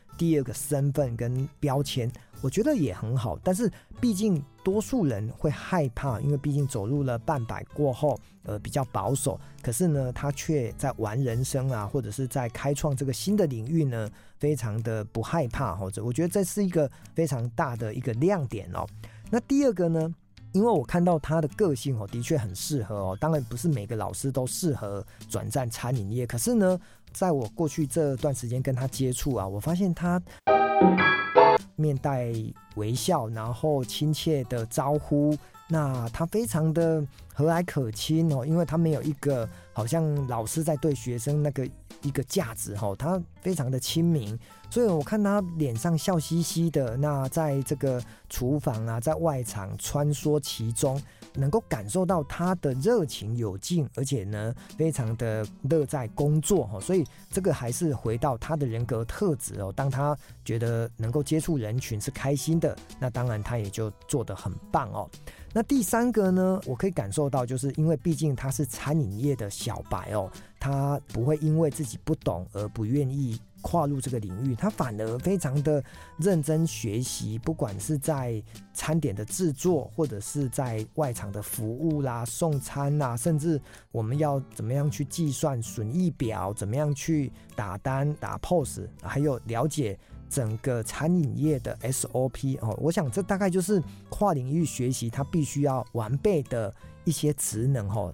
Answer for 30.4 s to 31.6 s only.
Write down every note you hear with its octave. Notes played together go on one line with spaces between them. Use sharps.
G4 D#5 G5
F#3
C#6 E6 G#6 B6 D7
G#4 B4 E5 A5 A#5 C#6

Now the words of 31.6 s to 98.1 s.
面带微笑，然后亲切的招呼，那他非常的和蔼可亲哦。因为他没有一个好像老师在对学生那个一个价值哈，他非常的亲民，所以我看他脸上笑嘻嘻的，那在这个厨房啊，在外场穿梭其中，能够感受到他的热情有劲，而且呢，非常的乐在工作哈，所以这个还是回到他的人格特质哦。当他觉得能够接触人群是开心的，那当然他也就做得很棒哦。那第三个呢，我可以感受到，就是因为毕竟他是餐饮业的小白哦，他不会因为自己不懂而不愿意跨入这个领域，他反而非常的认真学习，不管是在餐点的制作，或者是在外场的服务啦、送餐啦，甚至 我们要怎么样去计算损益表，怎么样去打单、打 POS，还有了解。整个餐饮业的 SOP 哦，我想这大概就是跨领域学习他必须要完备的一些职能哦。